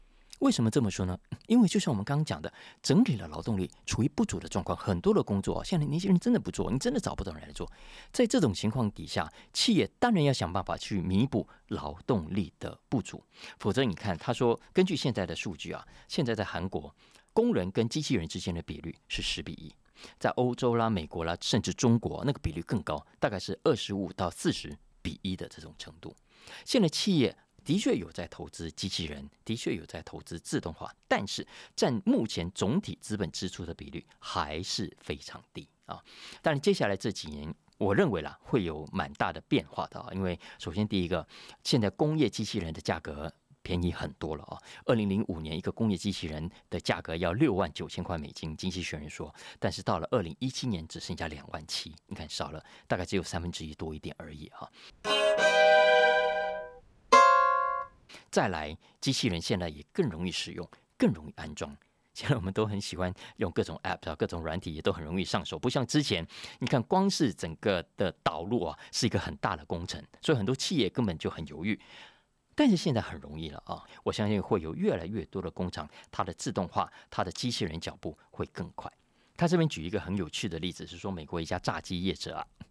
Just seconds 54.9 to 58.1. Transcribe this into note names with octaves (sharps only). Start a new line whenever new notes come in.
G#3 B3 C#4
F#3 B4 D#5 G5
C5 C#5 F5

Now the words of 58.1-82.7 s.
再来，机器人现在也更容易使用。更容易安装，现在我们都很喜欢用各种 App 啊，各种软体也都很容易上手，不像之前，你看光是整个的导入啊，是一个很大的工程，所以很多企业根本就很犹豫。但是现在很容易了啊，我相信会有越来越多的工厂，它的自动化、它的机器人脚步会更快。他这边举一个很有趣的例子，是说美国一家炸鸡业者啊，